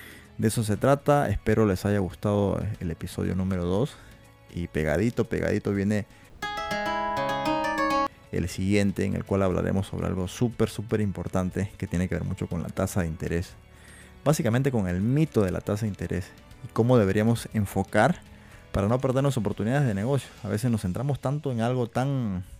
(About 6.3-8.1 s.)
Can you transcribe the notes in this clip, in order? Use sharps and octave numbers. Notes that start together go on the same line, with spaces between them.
G#4
E5
G#3
E4
C#3
G#4
D#4
D5
C#5
C#4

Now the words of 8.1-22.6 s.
el siguiente en el cual hablaremos sobre algo súper, súper importante que tiene que ver mucho con la tasa de interés. Básicamente con el mito de la tasa de interés y cómo deberíamos enfocar para no perdernos oportunidades de negocio. A veces nos centramos tanto en algo tan,